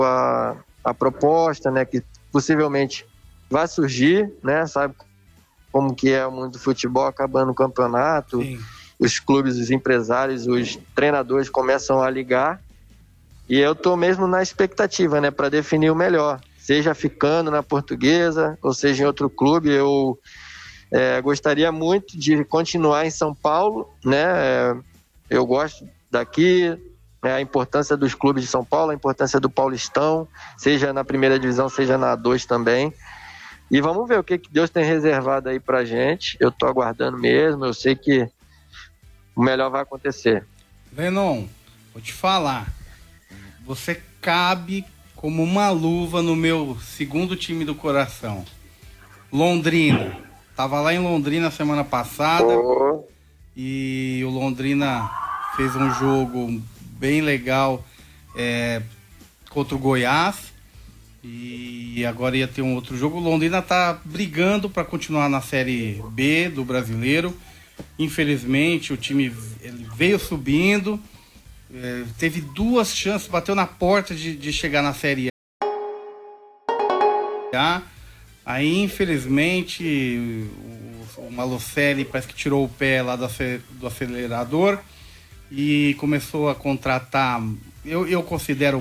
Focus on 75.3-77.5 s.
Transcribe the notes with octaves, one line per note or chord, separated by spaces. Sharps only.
G#4
A#4
G#4
F#4
G#4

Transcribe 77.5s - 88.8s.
A. Aí, infelizmente, o, o Malucelli parece que tirou o pé lá do, do acelerador e começou a contratar, eu, eu considero